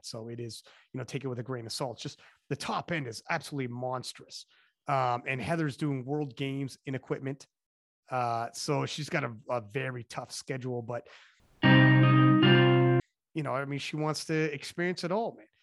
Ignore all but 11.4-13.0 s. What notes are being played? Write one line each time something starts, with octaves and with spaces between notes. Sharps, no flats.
C3 G3 C4 D#4
D#4
C3 G3 C4 F4